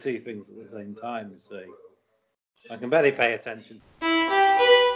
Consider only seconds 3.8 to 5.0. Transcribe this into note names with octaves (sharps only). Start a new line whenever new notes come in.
E4
G4
B4